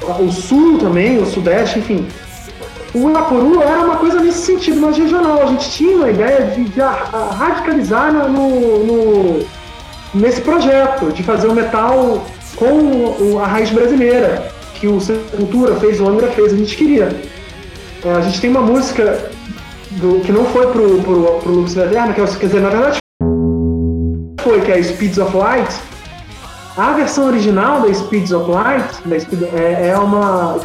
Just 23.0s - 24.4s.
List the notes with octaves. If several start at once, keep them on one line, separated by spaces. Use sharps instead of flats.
E2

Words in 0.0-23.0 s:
o sul também, o sudeste, enfim. O Irapuru era uma coisa nesse sentido, mais regional. A gente tinha uma ideia de, de a, a radicalizar no, no, nesse projeto, de fazer o metal com a raiz brasileira, que o Sepultura fez, o Angra fez, a gente queria. É, a gente tem uma música do, que não foi pro, pro, pro Lux Eterna, que é, quer dizer, na verdade